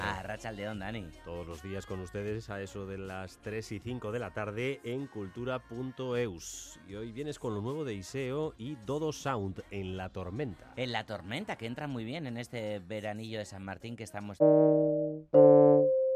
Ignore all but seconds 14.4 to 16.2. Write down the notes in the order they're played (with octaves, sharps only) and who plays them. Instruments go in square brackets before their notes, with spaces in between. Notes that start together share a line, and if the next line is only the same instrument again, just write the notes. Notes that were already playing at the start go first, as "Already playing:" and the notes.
Already playing: [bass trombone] D#3 [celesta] D5
[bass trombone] D3 [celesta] C5